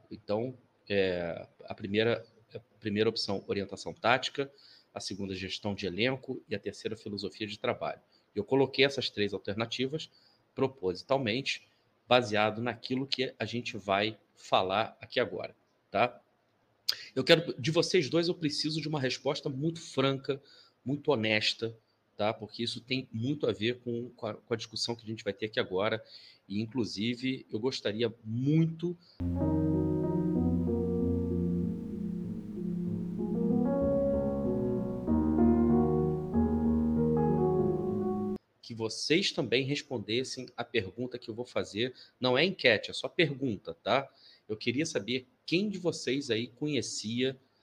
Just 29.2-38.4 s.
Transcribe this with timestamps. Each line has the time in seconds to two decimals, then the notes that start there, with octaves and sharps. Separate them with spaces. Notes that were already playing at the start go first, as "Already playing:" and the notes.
Already playing: F2
29.36 C#4
29.41 D#3 D#4
29.73 F#3
30.03 F3 D#4
30.35 F2 B3
30.67 F3 A#3
30.99 F2
31.30 F3
31.61 G#2
31.92 F3
32.24 G#2
32.56 F3
32.86 G#2
33.18 F3 G#3
33.35 A#3
33.50 G#2 B3
33.65 C#4
33.81 C#2
34.13 C#2
34.44 B2
34.76 F#3
35.07 D#2 D#4
35.38 D#2 F4
35.70 D#3 F#4
36.01 F#3
36.33 D#2 G#4
36.65 D#2
36.96 D#3 A#4
37.17 G#4
37.27 F#3
37.38 F#4
37.59 G#2 F4
37.80 F#4
37.90 G#2
38.01 F#4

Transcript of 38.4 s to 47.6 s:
que vocês também respondessem a pergunta que eu vou fazer. Não é enquete, é só pergunta, tá? Eu queria saber quem de vocês aí conhecia,